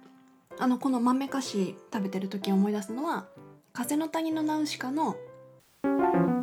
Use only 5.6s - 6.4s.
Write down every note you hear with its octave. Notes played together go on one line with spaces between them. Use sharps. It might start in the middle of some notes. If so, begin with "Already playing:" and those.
C#4 G4
F4 F#4 F5 F#5 A5
E3 F3 C#4
B3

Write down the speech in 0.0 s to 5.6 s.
あのこの豆菓子食べてる時思い出すのは「風の谷のナウシカ」の